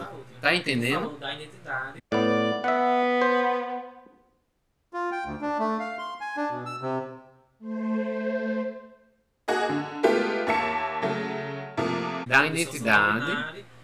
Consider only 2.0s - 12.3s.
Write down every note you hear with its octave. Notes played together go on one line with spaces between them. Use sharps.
A2 B3 D5
B3 E5 F#5
C5
F4
G5
D2
D4
A3
F5
C6
G#5
D4
B2
E6
C3
A3 C5
A#3 F#4 G#4 D#5
D3
G#3 A3 B3 F4 G4
D#2 A#3 E5 A5 C#7
C#3 F#3 A3
C3 F3 A3 A#3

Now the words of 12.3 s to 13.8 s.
Da identidade. binário,